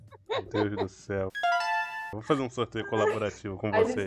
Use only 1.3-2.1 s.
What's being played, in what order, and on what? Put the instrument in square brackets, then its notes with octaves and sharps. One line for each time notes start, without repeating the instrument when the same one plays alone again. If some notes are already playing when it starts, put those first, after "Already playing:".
[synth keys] G#6
F5
B5
A5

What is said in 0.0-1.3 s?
Meu Deus do céu.